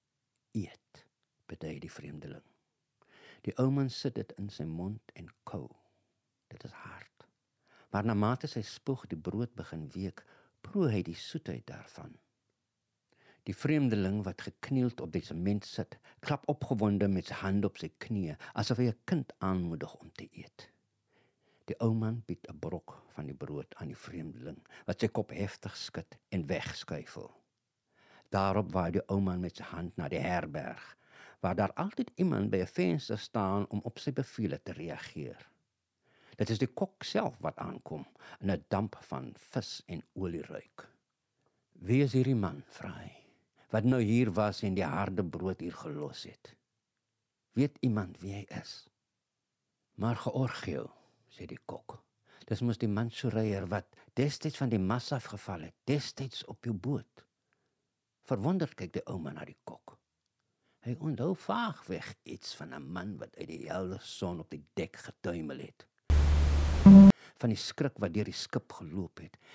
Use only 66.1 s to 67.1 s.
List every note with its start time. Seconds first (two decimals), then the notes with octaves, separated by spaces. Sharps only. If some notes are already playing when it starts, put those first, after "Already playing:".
Already playing: D2
66.86 G3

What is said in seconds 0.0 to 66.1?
Eet, bedui die vreemdeling. Die ou man sit dit in sy mond en kou. Dit is hard. Maar na mate sy spoeg die brood begin week, proe hy die soetheid daarvan. Die vreemdeling wat geknield op die sement sit, klap opgewonde met sy hand op sy knie, asof hy 'n kind aanmoedig om te eet. Die ou man bied 'n brok van die brood aan die vreemdeling, wat sy kop heftig skud en wegskuifel. Daarop waai die ou man met sy hand na die herberg, waar daar altyd iemand by 'n venster staan om op sy bevele te reageer. Dit is die kok self wat aankom in 'n damp van vis en olie ruik. Wie is hierdie man, vra hy, wat nou hier was en die harde brood hier gelos het? Weet iemand wie hy is? Maar Georgio, sê die kok. Dis mos die Mansureier wat destyds van die massa afgeval het, destyds op jou boot. Verwonderd kyk die ou man na die kok. Hy onthou vaag weg iets van 'n man wat uit die helder son op die dek getuimel het,